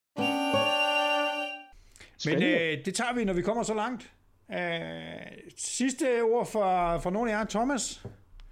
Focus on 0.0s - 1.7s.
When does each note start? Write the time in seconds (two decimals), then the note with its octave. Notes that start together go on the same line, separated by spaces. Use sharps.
0.18 B3 C#4 D4 G5 F7
0.53 C#5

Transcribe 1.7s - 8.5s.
Men øh, det tager vi, når vi kommer så langt. Øh, sidste ord fra, fra nogen af jer. Thomas?